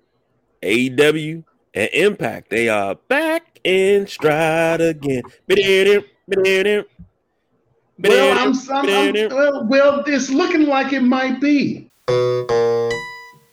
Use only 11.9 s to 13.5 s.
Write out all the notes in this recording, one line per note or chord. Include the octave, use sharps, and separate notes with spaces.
B2
A#2
B5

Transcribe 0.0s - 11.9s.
AEW and Impact. They are back in stride again. Well, I'm, I'm, I'm, well, well, it's looking like it might be.